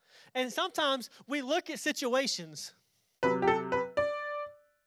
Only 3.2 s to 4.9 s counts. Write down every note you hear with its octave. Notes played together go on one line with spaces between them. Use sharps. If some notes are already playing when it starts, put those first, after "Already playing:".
C3 F#3 B4
G4
A4
B4
D5